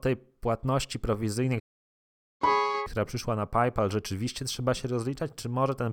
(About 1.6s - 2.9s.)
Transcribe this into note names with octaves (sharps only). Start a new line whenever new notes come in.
G#4 C#5 B5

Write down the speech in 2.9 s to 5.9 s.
która przyszła na PayPal, rzeczywiście trzeba się rozliczać, czy może ten